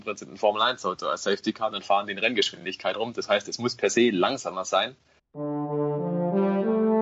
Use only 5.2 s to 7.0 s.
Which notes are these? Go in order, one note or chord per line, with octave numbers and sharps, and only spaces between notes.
D3
D3
F3
G3
A3